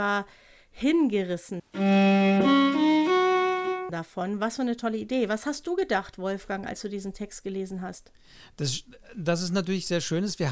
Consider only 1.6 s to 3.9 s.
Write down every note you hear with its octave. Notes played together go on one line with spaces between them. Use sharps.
G3
C#4
D#4
F#4